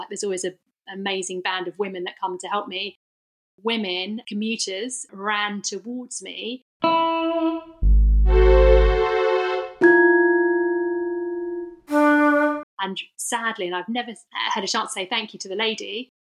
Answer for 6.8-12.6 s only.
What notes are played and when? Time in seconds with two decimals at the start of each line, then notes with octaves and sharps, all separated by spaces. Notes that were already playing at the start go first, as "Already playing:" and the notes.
6.84 E4
7.82 G#1
8.24 F#4 A4 C5
9.81 E4 F4 A#5 G#6
11.89 D4